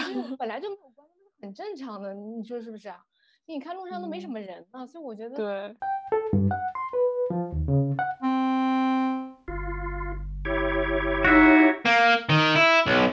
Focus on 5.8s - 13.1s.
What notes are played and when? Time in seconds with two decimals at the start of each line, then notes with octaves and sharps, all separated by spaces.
5.82 G5
6.12 A4
6.33 G2
6.51 F#5
6.75 C6
6.93 B4
7.30 F3
7.52 D#2
7.68 C#3
7.99 F#5
8.22 C4
9.48 G1 F4
10.45 E4 G4 C#5
11.25 D#4 F#4 E5
11.85 A#3
12.29 D#3
12.56 E4
12.87 B1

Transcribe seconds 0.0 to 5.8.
本来就没有观众，很正常的，你说是不是啊？你看路上都没什么人呢，所以我觉得对。